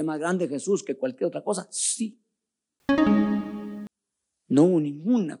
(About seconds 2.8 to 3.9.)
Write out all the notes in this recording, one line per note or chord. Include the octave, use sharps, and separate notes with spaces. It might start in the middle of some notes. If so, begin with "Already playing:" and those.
C#4
D#4
G#3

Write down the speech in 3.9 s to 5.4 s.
No hubo ninguna